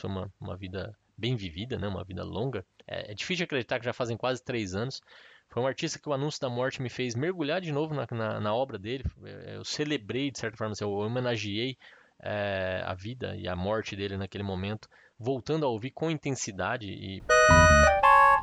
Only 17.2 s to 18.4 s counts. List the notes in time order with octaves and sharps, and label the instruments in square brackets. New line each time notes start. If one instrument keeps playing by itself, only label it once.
[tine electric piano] B4 [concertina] D#5 F#6
[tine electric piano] G1 E2 B5
D2
D5 G5
[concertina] C#5 [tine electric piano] G#5 A5 C6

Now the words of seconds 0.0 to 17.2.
Foi uma, uma vida bem vivida, né? uma vida longa. É, é difícil acreditar que já fazem quase três anos. Foi um artista que o anúncio da morte me fez mergulhar de novo na, na, na obra dele. Eu celebrei, de certa forma, assim, eu homenageei é, a vida e a morte dele naquele momento, voltando a ouvir com intensidade e